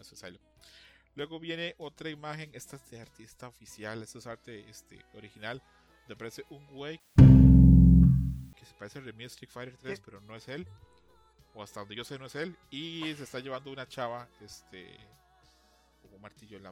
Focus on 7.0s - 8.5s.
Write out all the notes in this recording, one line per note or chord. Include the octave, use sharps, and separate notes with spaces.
C2 F3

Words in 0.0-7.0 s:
eso, Silo. Luego viene otra imagen, esta es de artista oficial, esto es arte este, original. Donde aparece un güey